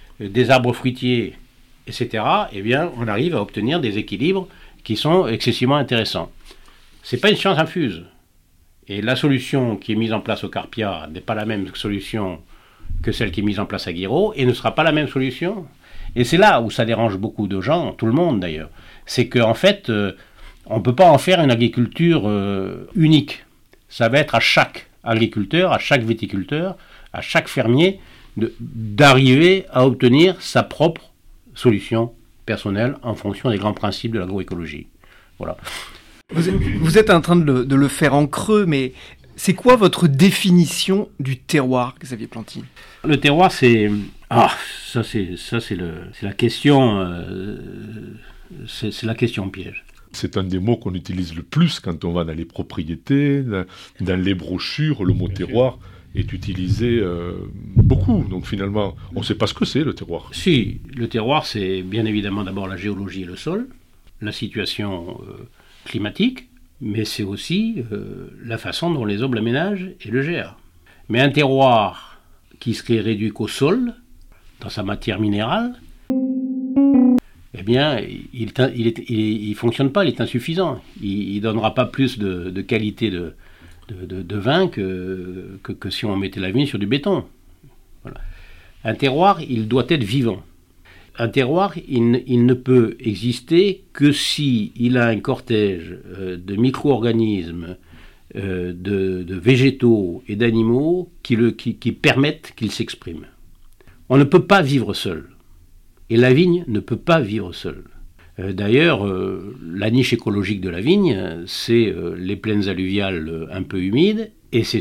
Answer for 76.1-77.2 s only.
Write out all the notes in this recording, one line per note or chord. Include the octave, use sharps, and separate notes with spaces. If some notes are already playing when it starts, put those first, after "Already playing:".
Already playing: G#3 A3 B3 C4
C#4
B3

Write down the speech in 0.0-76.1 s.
des arbres fruitiers, etc., eh bien, on arrive à obtenir des équilibres qui sont excessivement intéressants. C'est pas une science infuse. Et la solution qui est mise en place au Carpia n'est pas la même solution que celle qui est mise en place à Guiraud et ne sera pas la même solution. Et c'est là où ça dérange beaucoup de gens, tout le monde d'ailleurs. C'est qu'en fait, euh, on ne peut pas en faire une agriculture euh, unique. Ça va être à chaque agriculteur, à chaque viticulteur, à chaque fermier d'arriver à obtenir sa propre solution personnelle en fonction des grands principes de l'agroécologie. Voilà. Vous êtes, en train de le, faire en creux, mais c'est quoi votre définition du terroir, Xavier Planty Le terroir, c'est ah, ça, c'est ça, c'est la question, euh, c'est la question piège. C'est un des mots qu'on utilise le plus quand on va dans les propriétés, dans, les brochures. Le mot terroir est utilisé euh, beaucoup. Donc finalement, on ne sait pas ce que c'est le terroir. Si, le terroir, c'est bien évidemment d'abord la géologie et le sol, la situation euh, climatique, mais c'est aussi euh, la façon dont les hommes l'aménagent et le gèrent. Mais un terroir qui serait réduit qu'au sol, dans sa matière minérale,